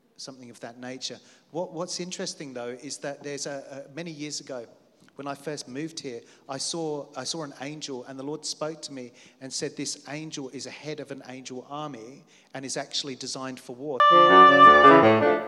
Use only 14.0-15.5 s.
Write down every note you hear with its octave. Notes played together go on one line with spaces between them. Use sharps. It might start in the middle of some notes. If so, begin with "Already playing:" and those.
Already playing: D5
D3 F3
F#2
C#3 F#3
D2
C#3 E3
A2
F3 A3 D4